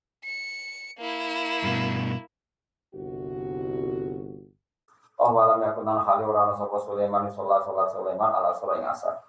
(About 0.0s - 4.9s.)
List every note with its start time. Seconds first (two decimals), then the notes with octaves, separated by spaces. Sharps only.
0.25 C#7
0.98 A#3 E4
1.64 G2 B2
2.94 G1 C2 F#4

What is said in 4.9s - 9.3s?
Oh walam yakun nang hali sapa Sulaiman sholat sholat Sulaiman ala sholat ing asar.